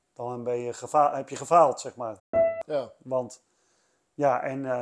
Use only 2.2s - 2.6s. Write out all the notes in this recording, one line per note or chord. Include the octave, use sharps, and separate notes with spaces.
E5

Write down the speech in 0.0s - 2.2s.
dan ben je heb je gefaald, zeg maar.